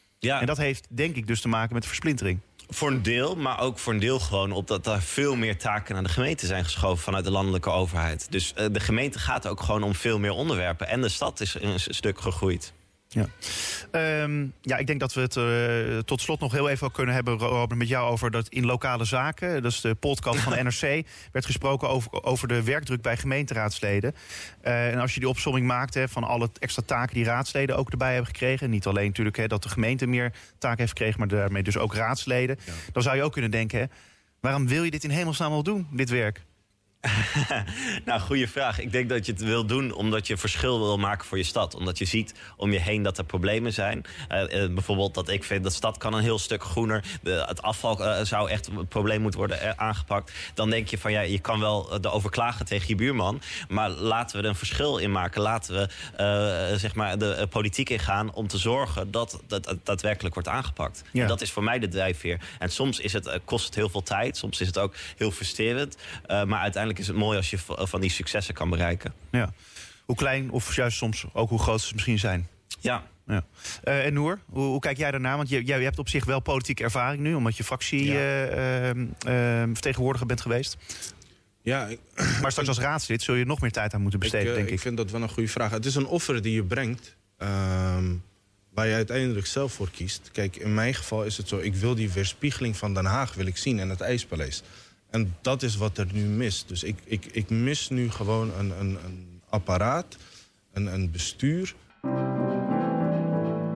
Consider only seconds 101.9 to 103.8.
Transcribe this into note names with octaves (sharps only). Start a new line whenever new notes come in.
C3 G3 C4 E4
B2 G3 C4
E3 A3 C4
E3 G3 D4
A2 E3 A3 E4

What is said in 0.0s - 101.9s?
Ja. En dat heeft denk ik dus te maken met de versplintering. Voor een deel, maar ook voor een deel gewoon op dat er veel meer taken naar de gemeente zijn geschoven vanuit de landelijke overheid. Dus uh, de gemeente gaat ook gewoon om veel meer onderwerpen. En de stad is een stuk gegroeid. Ja. Um, ja, ik denk dat we het uh, tot slot nog heel even kunnen hebben, Robert, met jou over dat in lokale zaken. Dat is de podcast van de NRC. werd gesproken over, over de werkdruk bij gemeenteraadsleden. Uh, en als je die opsomming maakt hè, van alle extra taken die raadsleden ook erbij hebben gekregen. Niet alleen natuurlijk hè, dat de gemeente meer taken heeft gekregen, maar daarmee dus ook raadsleden. Ja. Dan zou je ook kunnen denken, hè, waarom wil je dit in hemelsnaam al doen, dit werk? nou, goede vraag. Ik denk dat je het wil doen omdat je verschil wil maken voor je stad. Omdat je ziet om je heen dat er problemen zijn. Uh, uh, bijvoorbeeld dat ik vind dat de stad kan een heel stuk groener. De, het afval uh, zou echt een probleem moeten worden aangepakt. Dan denk je van ja, je kan wel erover klagen tegen je buurman. Maar laten we er een verschil in maken. Laten we zeg maar de politiek ingaan om te zorgen dat dat daadwerkelijk wordt aangepakt. Ja. En dat is voor mij de drijfveer. En soms is het, kost het heel veel tijd. Soms is het ook heel frustrerend. maar uiteindelijk is het mooi als je van die successen kan bereiken. Ja. Hoe klein of juist soms ook hoe groot ze misschien zijn. Ja. ja. Uh, en Noor, hoe, hoe, kijk jij daarna? Want je, jij hebt op zich wel politieke ervaring nu, omdat je fractievertegenwoordiger ja. uh, uh, bent geweest. Ja, ik, maar straks als raadslid zul je nog meer tijd aan moeten besteden, ik, denk ik. Ik vind dat wel een goede vraag. Het is een offer die je brengt, ehm, waar je uiteindelijk zelf voor kiest. Kijk, in mijn geval is het zo, ik wil die weerspiegeling van Den Haag wil ik zien en het IJspaleis. En dat is wat er nu mist. Dus ik, ik, ik mis nu gewoon een, een, een apparaat, een, een bestuur...